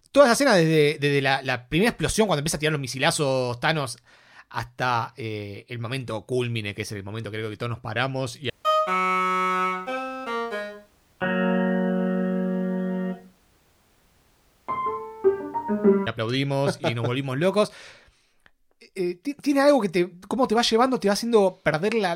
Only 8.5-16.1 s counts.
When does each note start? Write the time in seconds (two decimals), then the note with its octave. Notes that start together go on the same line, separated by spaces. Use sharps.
8.65 D#5
8.87 F#3
9.87 C4
10.26 A#3
10.51 G#3
11.22 F#3 A#3
14.68 C6
14.86 A4
15.24 G4
15.40 D4
15.54 A#5
15.68 G#3
15.84 G3